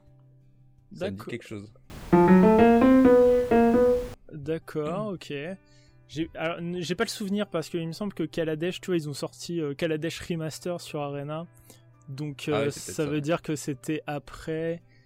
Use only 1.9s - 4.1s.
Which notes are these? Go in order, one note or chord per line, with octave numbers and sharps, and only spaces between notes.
F3
F#3
A3
A#3
C4
B3
A#3
B3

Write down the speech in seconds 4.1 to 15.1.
D'accord, ok. J'ai, pas le souvenir parce qu'il me semble que Kaladesh, tu vois, ils ont sorti euh, Kaladesh Remaster sur Arena. Donc euh, ah ça, veut dire que c'était après.